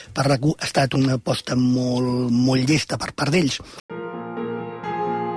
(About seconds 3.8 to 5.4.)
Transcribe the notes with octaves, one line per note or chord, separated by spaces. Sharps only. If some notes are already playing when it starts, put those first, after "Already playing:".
F3 A#4
A#2
A#2 A#4
F3
F3 G#4
A#2